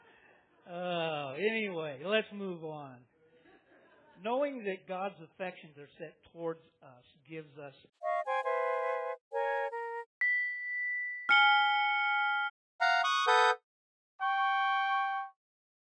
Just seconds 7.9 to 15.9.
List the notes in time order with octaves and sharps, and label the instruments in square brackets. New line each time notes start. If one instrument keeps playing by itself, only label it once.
[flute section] D#5 F5 C#6
C5 G5 G#5
B4 C5 E5 G#5
A#4 C#5 G#5
A#4
[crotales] B6
[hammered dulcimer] G#5 [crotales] F6 C#7 G7
[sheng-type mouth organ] F5 F#5 A#5
C#6 D#6 F#6
A4 B4 F#5 D#6 G6
[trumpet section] G5 C#6